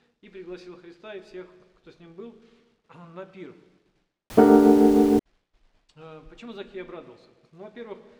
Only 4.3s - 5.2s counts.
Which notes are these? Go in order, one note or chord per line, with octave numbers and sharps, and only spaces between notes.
A3 D4 G4 A4 A#4 F#5